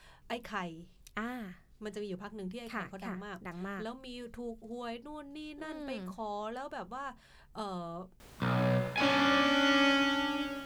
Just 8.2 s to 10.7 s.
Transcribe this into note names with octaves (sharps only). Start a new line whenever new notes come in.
B1
C#4 D4 G#5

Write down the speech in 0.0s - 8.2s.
ไอ้ไข่อ่ามันจะมีอยู่พักหนึ่งที่ไอ้ค่ะไข่เขาดังมากค่ะดังมาก แล้วมีถูกหวยนู่นนี่นั่นอืมไปขอแล้วแบบว่าเออ